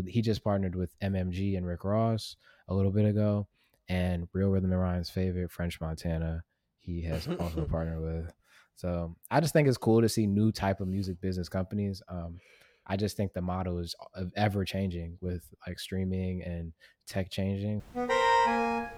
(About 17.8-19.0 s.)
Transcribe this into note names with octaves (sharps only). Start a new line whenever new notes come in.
B3
A#4 C5 G5 A#5 B5
A#3 G#5